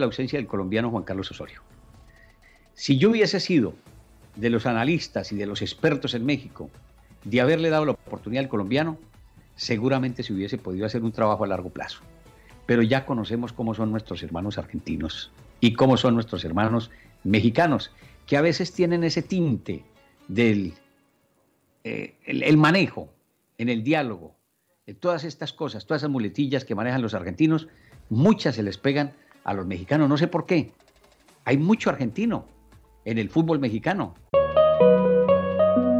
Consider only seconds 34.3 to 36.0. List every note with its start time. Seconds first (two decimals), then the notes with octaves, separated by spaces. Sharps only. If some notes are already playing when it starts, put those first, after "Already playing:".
34.33 D#2 C#5
34.57 D#5
34.80 F#3 B4
35.05 B4
35.28 F#2 C#5
35.59 D#5
35.76 B3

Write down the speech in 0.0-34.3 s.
la ausencia del colombiano Juan Carlos Osorio. Si yo hubiese sido de los analistas y de los expertos en México de haberle dado la oportunidad al colombiano, seguramente se hubiese podido hacer un trabajo a largo plazo. Pero ya conocemos cómo son nuestros hermanos argentinos y cómo son nuestros hermanos mexicanos, que a veces tienen ese tinte del eh, el, manejo en el diálogo, de todas estas cosas, todas esas muletillas que manejan los argentinos, muchas se les pegan a los mexicanos, no sé por qué. Hay mucho argentino en el fútbol mexicano,